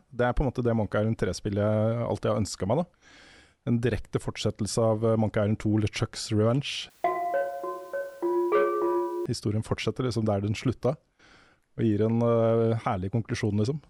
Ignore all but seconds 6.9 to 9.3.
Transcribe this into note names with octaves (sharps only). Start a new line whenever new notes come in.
F#4 F5
C#5
F#4
C#5
F4
G#4 C#5
F4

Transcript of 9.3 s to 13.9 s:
Historien fortsetter liksom der den slutta, og gir en uh, herlig konklusjon, liksom.